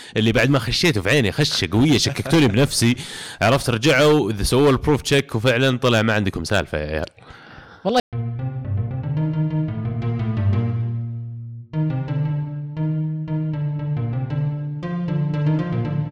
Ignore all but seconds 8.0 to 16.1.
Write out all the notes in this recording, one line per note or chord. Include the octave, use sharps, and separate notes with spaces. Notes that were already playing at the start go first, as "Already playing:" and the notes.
A#2
C3
G2
A#2
C3
D3
D#3
D#3
D#3
A2
A#2
A#2
A2
G2
A#2
D#3
C3
D3
D3
D#3
D#3
D3
D3
A#2
C3
D3
F3
D3
D3
D#3
F3
A#2
D3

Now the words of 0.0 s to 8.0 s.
اللي بعد ما خشيتوا في عيني خشة قوية شككتوني بنفسي عرفت رجعوا إذا سووا ال proof check وفعلا طلع ما عندكم سالفة يا عيال. والله